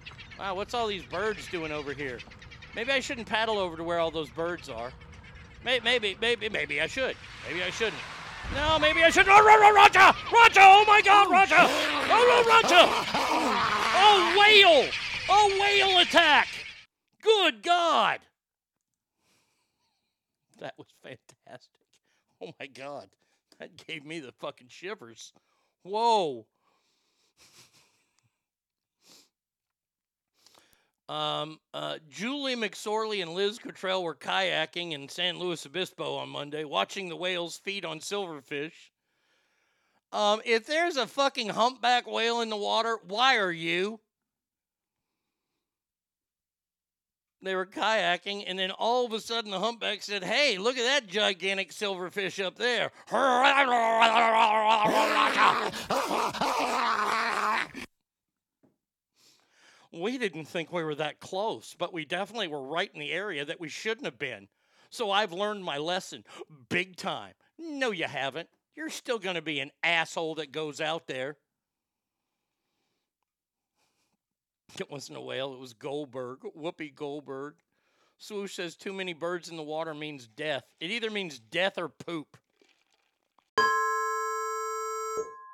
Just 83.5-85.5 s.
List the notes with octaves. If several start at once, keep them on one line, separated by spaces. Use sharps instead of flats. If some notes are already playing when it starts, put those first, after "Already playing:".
A4 C6 G#6